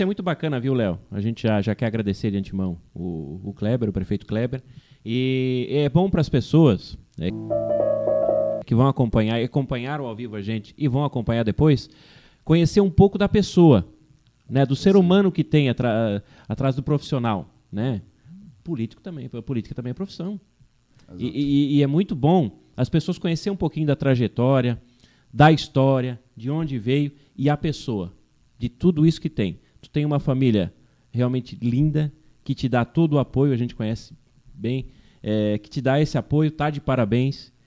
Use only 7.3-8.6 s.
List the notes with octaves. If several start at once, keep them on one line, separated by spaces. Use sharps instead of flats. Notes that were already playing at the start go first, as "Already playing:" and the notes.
Already playing: A2 E3
D5 E5
D5
C#5 D#5
C#5 D#5
E5
C#5 D#5